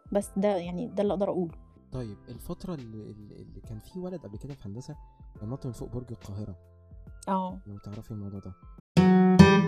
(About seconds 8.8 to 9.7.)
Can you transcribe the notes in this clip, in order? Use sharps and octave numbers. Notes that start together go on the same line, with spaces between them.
F#3
G3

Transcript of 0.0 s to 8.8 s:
بس ده يعني ده اللي أقدر أقوله. طيب الفترة اللي, اللي اللي كان في ولد قبل كده في هندسة كان نط من فوق برج القاهرة. آه. لو تعرفي الموضوع ده.